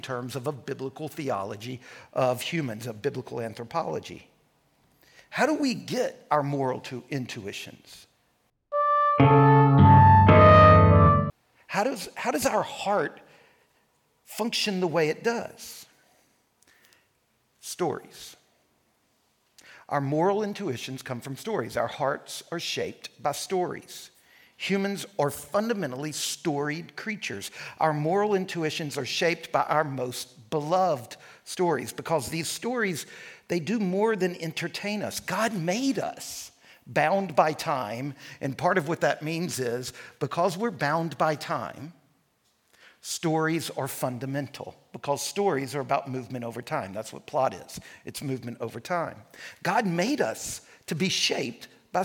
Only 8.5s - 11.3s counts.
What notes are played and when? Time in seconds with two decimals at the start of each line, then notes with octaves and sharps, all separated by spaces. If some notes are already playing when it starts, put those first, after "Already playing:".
8.73 D5
9.20 C#3 A4
9.79 D2 G2 A5
10.28 E2 D3 A3 D#5
10.90 D5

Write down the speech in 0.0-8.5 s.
terms of a biblical theology of humans, a biblical anthropology? How do we get our moral intuitions?